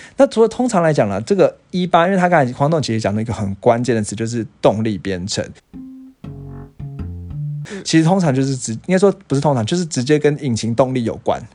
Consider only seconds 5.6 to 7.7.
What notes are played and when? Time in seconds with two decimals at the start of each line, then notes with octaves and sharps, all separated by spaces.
5.74 C4
6.24 F#1
6.79 C#3
6.99 F2
7.30 D3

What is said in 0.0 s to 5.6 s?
那除了通常来讲呢，这个一八，因为他刚才黄总其实讲了一个很关键的词，就是动力编程。